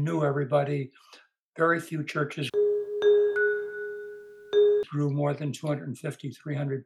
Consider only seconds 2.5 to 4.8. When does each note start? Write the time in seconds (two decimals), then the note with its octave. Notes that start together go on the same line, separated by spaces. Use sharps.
2.54 G#4
3.02 G#4
3.36 F#6
4.53 G#4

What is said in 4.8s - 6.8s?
grew more than 250, 300